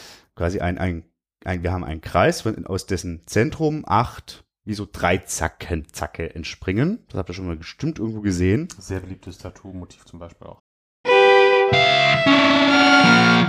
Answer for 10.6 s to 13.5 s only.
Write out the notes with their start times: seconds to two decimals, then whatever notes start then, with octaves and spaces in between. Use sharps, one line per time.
11.06 G4 B4
11.73 C#2 E5 F5
12.27 C#4 D4
12.70 F#5 F6
13.04 F3 A#3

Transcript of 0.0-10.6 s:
quasi ein, ein, ein, wir haben einen Kreis, von- aus dessen Zentrum acht, wie so drei Zacken, Zacke entspringen. Das habt ihr schon mal bestimmt irgendwo gesehen. Sehr beliebtes Tattoo-Motiv zum Beispiel auch.